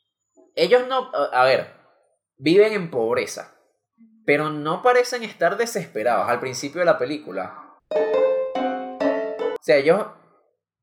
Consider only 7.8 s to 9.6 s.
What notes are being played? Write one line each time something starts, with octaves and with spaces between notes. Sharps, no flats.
A4 D#5
C5
C4 F#4 G#4 F#5
C#4 A4 D#5 E5
A4 B4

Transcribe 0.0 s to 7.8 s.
ellos no, a ver, viven en pobreza, pero no parecen estar desesperados al principio de la película.